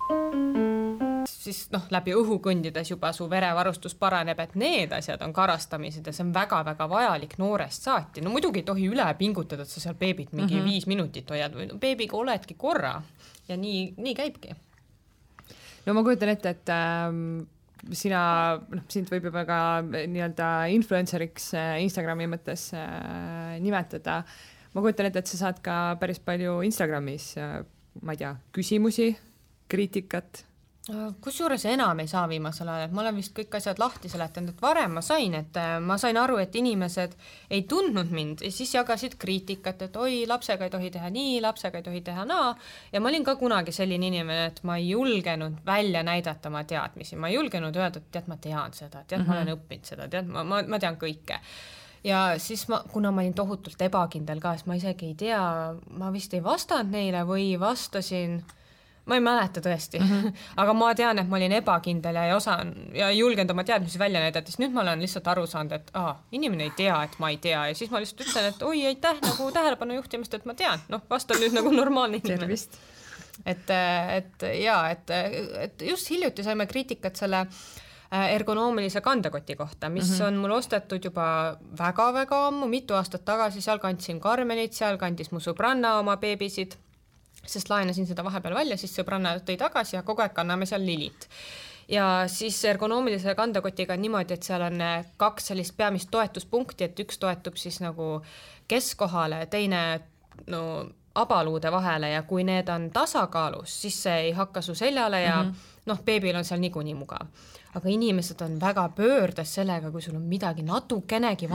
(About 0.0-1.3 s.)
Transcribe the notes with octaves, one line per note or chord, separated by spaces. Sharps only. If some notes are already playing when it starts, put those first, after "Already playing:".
Already playing: C6
D#4
C#4
A3
C4